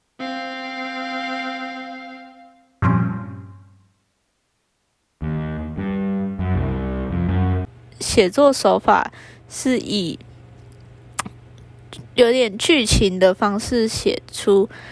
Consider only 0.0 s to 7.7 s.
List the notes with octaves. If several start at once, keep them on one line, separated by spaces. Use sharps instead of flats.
C4 F5
G2 A#2 F3 C4 C#4
D#2
G2
F#2
C2
F2
F#2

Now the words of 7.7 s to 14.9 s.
写作手法是以有点剧情的方式写出，